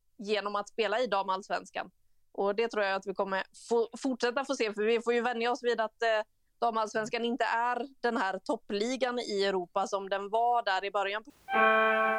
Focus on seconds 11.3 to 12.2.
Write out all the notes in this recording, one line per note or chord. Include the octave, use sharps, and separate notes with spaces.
A3 G5